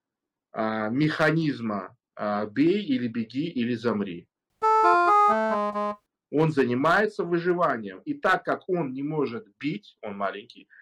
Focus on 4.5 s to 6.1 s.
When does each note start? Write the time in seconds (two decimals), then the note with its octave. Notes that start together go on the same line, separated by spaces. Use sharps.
4.63 A4
4.84 F4
5.07 G#4
5.29 A3
5.50 G#3
5.74 G#3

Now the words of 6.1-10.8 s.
Он занимается выживанием. И так как он не может бить, он маленький,